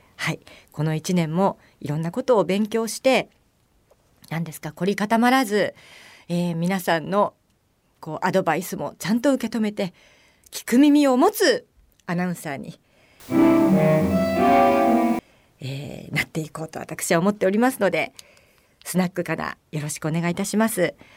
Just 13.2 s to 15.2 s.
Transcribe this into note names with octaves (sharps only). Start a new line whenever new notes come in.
C3 G#3 D4 E4
D#3 F#3 G3 C#4
F2 E5
B3 C#4 E4 F4 G4
A#3 B3